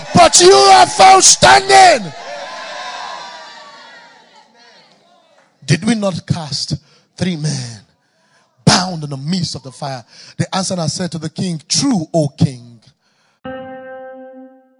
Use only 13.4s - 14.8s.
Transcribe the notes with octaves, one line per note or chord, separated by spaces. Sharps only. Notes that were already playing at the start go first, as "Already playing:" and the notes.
C4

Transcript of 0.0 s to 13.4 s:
but you are found standing. Did we not cast three men bound in the midst of the fire? The answer I said to the king, True, O king.